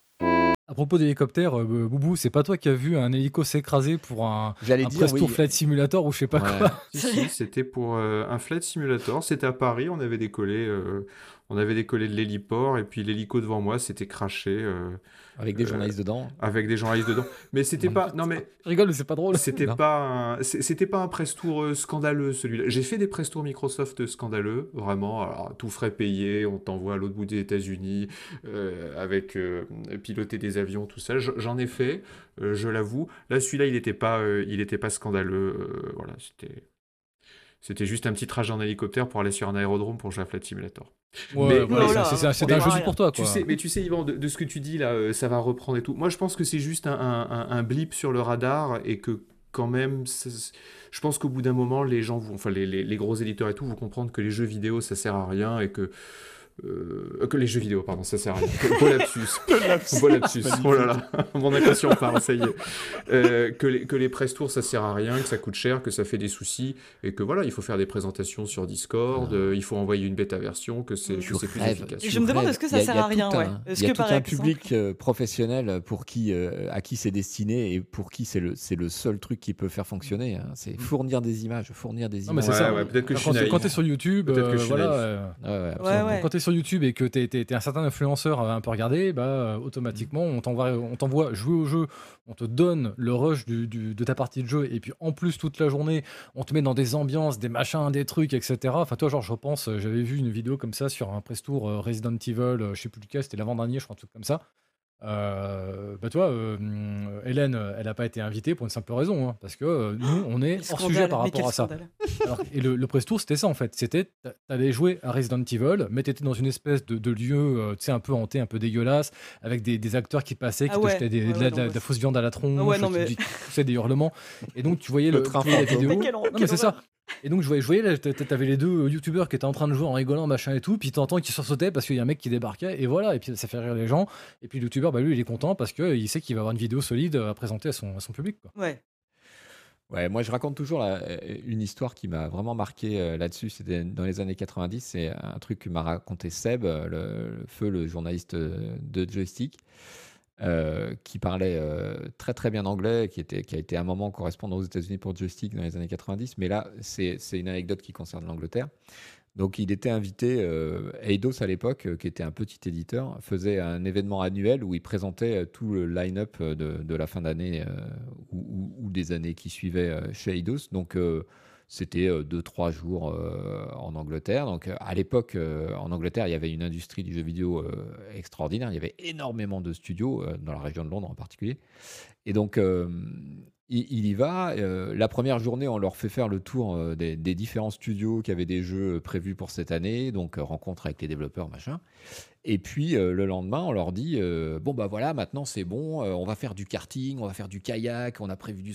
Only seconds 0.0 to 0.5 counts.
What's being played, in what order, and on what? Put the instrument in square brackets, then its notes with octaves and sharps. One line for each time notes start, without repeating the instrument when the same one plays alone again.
[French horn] F2 [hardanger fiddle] E4